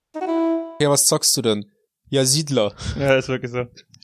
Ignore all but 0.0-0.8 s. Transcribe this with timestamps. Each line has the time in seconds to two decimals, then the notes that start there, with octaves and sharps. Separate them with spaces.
0.15 D#4
0.21 F#4
0.27 E4